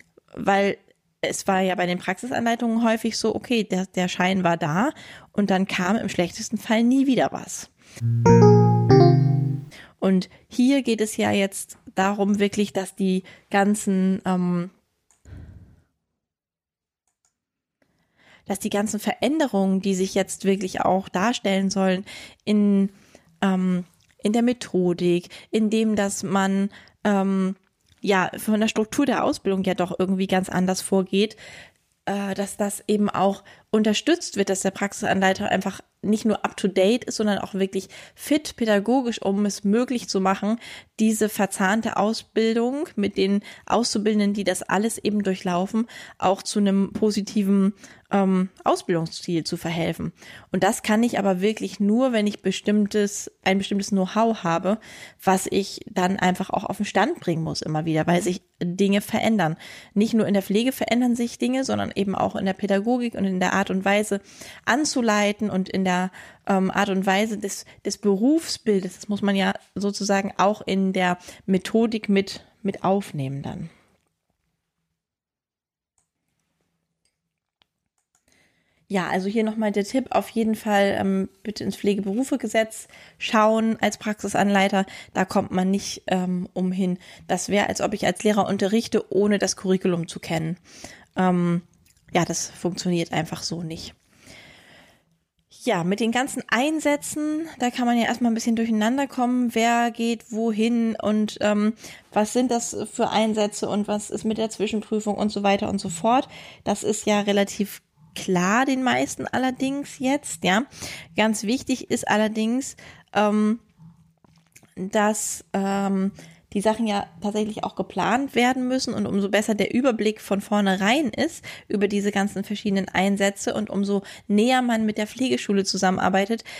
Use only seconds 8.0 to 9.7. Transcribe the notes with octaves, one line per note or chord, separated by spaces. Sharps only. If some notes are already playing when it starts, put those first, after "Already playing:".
Already playing: A#2
A#2 F3 A#4
G#4
C3 D#3 G4
F4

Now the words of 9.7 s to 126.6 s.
Und hier geht es ja jetzt darum wirklich, dass die ganzen, ähm, dass die ganzen Veränderungen, die sich jetzt wirklich auch darstellen sollen in, ähm, in der Methodik, in dem, dass man ähm, ja von der Struktur der Ausbildung ja doch irgendwie ganz anders vorgeht, äh, dass das eben auch unterstützt wird, dass der Praxisanleiter einfach nicht nur up to date ist, sondern auch wirklich fit pädagogisch, um es möglich zu machen, diese verzahnte Ausbildung mit den Auszubildenden, die das alles eben durchlaufen, auch zu einem positiven ähm, Ausbildungsziel zu verhelfen. Und das kann ich aber wirklich nur, wenn ich bestimmtes, ein bestimmtes Know-how habe, was ich dann einfach auch auf den Stand bringen muss immer wieder, weil sich Dinge verändern. Nicht nur in der Pflege verändern sich Dinge, sondern eben auch in der Pädagogik und in der Art und Weise anzuleiten und in der ähm, Art und Weise des, des Berufsbildes. Das muss man ja sozusagen auch in der Methodik mit, mit aufnehmen dann. Ja, also hier nochmal der Tipp, auf jeden Fall ähm, bitte ins Pflegeberufegesetz schauen als Praxisanleiter. Da kommt man nicht ähm, umhin. Das wäre, als ob ich als Lehrer unterrichte, ohne das Curriculum zu kennen. Ähm, ja, das funktioniert einfach so nicht. Ja, mit den ganzen Einsätzen, da kann man ja erstmal ein bisschen durcheinander kommen, wer geht wohin und ähm, was sind das für Einsätze und was ist mit der Zwischenprüfung und so weiter und so fort. Das ist ja relativ klar den meisten allerdings jetzt, ja. Ganz wichtig ist allerdings, ähm, dass ähm, die Sachen ja tatsächlich auch geplant werden müssen und umso besser der Überblick von vornherein ist über diese ganzen verschiedenen Einsätze und umso näher man mit der Pflegeschule zusammenarbeitet,